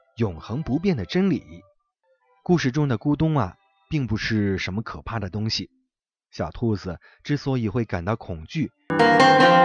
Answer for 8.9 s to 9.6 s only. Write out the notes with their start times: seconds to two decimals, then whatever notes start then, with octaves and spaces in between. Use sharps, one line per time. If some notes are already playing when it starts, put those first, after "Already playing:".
Already playing: G2 E3
8.99 A#3
9.20 C4
9.40 F3 C4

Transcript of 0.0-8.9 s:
永恒不变的真理。故事中的咕咚啊，并不是什么可怕的东西。小兔子之所以会感到恐惧，